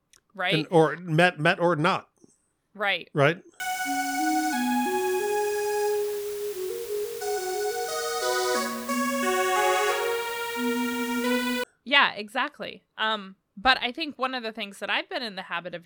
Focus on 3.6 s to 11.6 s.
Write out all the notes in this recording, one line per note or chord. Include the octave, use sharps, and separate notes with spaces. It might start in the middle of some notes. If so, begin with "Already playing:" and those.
Already playing: F#5
C#4
D#4
B3 G#5
F#4
G#4
F#4
A#4
G#4
A#4
G#4 F#5
F#4
G#4
A#4
A#4 D#5
F#4 B4
A#3 C#5
B3 C#5
F#4
G#4
A#4
B3
B3
B3
B3
B3 B4
B3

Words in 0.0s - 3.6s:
right? And, or met met or not. Right. Right?